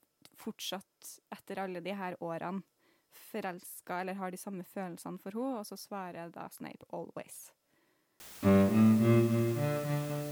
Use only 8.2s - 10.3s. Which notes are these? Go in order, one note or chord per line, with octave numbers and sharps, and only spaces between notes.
G2
A2
A#2
A#2
D3
D3